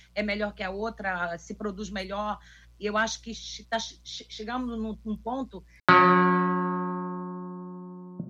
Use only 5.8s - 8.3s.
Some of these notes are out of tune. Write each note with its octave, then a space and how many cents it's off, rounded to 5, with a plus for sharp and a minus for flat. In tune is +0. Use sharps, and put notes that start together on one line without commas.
F#3 -45 C#4 +0